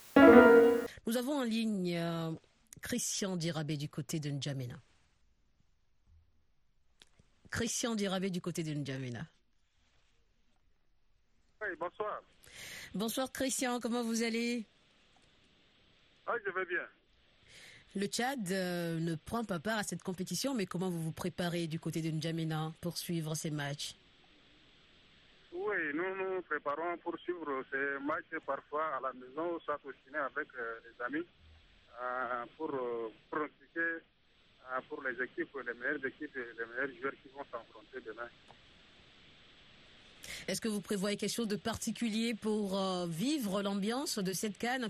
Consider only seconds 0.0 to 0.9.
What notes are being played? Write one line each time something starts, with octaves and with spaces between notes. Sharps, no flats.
C#4
E4
A#3
B3
A#4